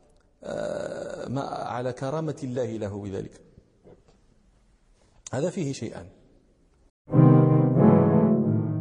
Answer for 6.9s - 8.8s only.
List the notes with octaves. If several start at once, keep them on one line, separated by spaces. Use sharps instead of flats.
C3 D#3 G3 B3 C4
G#2 C#3 E3 F#3 G#3 A3
A2 D#3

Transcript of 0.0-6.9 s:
آه، ما على كرامة الله له بذلك. هذا فيه شيئان